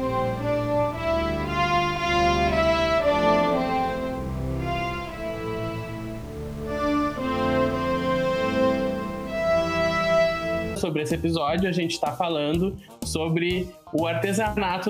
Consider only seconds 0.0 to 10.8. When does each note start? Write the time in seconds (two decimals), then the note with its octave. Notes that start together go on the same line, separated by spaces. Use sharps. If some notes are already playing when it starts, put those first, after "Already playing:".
Already playing: A#1 A2 G3 C4 C5
0.42 D4 D5
0.94 D2 D3 G3 E4 E5
1.46 F4 F5
1.98 D2 C3 G3 F4 F5
2.51 E4 E5
3.03 E2 C3 F3 A3 D4 D5
3.55 C4 C5
4.07 C2 C3 E3
4.60 F4 F5
5.12 A#1 A2 E3 A3 E4 E5
6.16 D2 D3 A3
6.69 D4 D5
7.21 F2 D3 F3 A3 C4 C5
7.74 C4 C5
8.26 G2 E3 A3
9.31 F2 E3 G3 E4 E5
10.35 F2 E3 A3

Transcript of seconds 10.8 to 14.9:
sobre esse episódio, a gente está falando sobre o artesanato